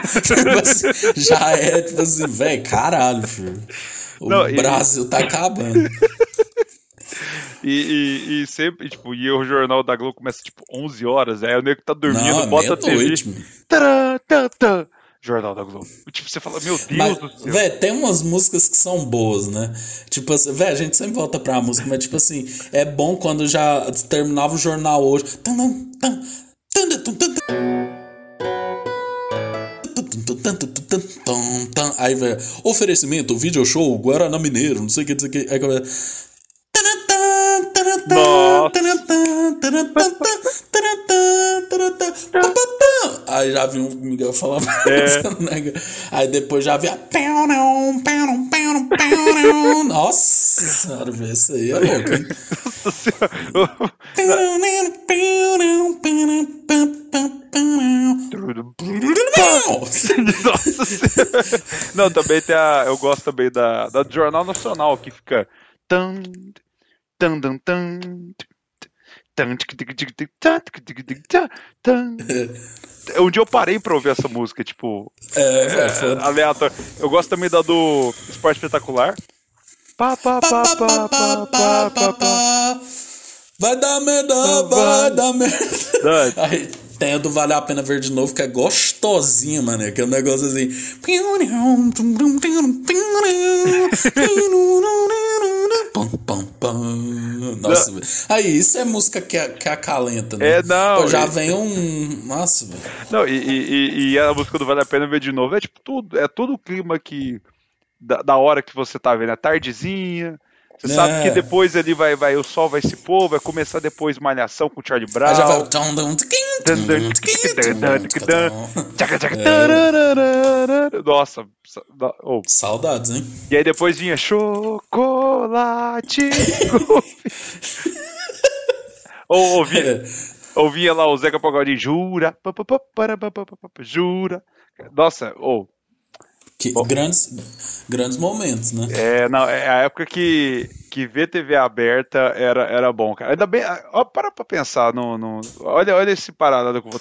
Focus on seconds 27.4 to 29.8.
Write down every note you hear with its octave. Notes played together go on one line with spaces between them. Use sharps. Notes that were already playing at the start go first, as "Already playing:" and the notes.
Already playing: D5
E2 B2 F#3
F#2 F#3 B4
B4
A2 E3 D5
E5